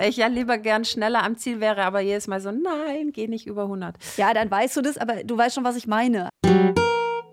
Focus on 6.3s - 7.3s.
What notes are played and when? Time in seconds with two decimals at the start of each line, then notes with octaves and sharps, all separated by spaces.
6.44 F#3 G3
6.76 A#4